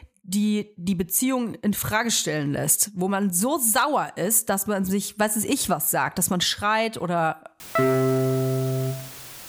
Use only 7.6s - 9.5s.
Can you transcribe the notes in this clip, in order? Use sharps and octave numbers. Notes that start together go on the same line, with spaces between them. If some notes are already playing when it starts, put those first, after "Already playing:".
C3 E5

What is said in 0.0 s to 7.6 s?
die die Beziehung in Frage stellen lässt, wo man so sauer ist, dass man sich, weiß es ich was sagt, dass man schreit oder